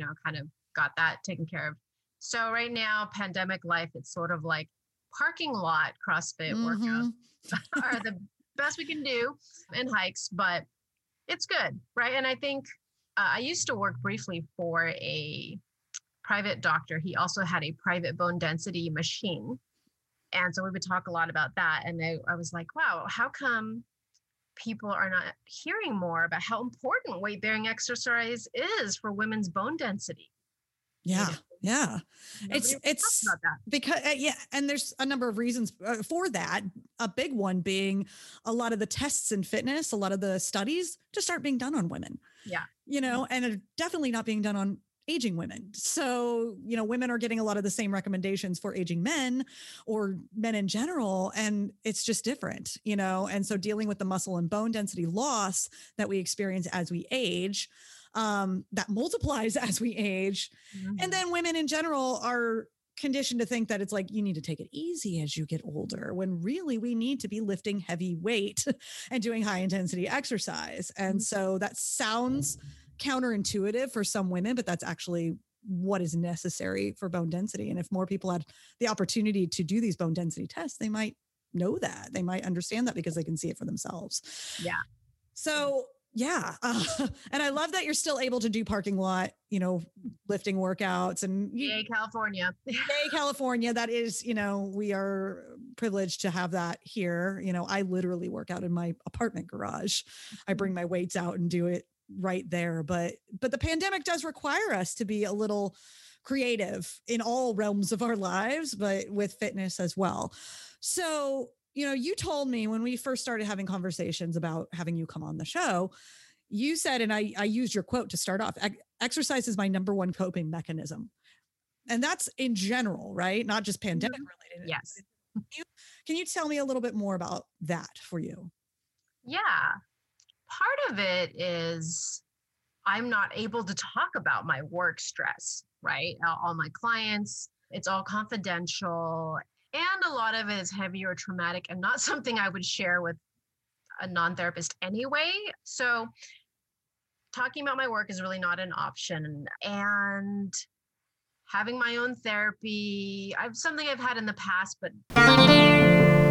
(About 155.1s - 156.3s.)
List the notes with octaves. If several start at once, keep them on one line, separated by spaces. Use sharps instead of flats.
D3 A#3
C4
F3 A3 C4
D4
D3
F3 A3
D3